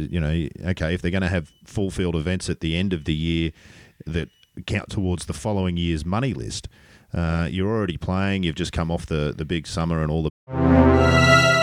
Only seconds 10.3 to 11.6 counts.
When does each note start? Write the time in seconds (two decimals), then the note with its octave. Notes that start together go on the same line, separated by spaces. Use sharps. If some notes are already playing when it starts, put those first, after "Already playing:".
10.47 E2 C3
10.89 E5 F6 B6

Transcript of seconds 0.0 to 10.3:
You know, okay, if they're going to have full field events at the end of the year that count towards the following year's money list. Uh, you're already playing, you've just come off the, the big summer and all the